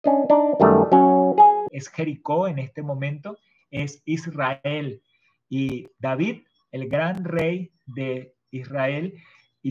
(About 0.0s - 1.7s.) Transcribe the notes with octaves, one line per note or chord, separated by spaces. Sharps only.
C#4 D4 D#5
D4 D#4 D5
F#2 D#3 G3 A3
F#3 C#4
G#4 G#5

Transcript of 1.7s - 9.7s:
es Jericó en este momento, es Israel. Y David, el gran rey de Israel, y